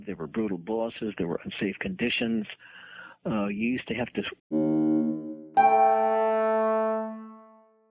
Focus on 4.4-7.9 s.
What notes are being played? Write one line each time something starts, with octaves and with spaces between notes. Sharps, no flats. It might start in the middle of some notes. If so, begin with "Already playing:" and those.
D#2
A3 G5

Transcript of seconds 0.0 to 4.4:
There were brutal bosses. There were unsafe conditions. Uh, you used to have to